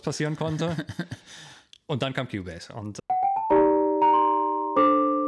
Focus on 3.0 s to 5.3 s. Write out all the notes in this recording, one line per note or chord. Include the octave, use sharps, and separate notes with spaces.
F#5
G5
A5
D#4 G4 D5 A#5
A#5
C6
D4 A4 C5 D6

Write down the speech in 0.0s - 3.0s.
passieren konnte. Und dann kam Cubase. Und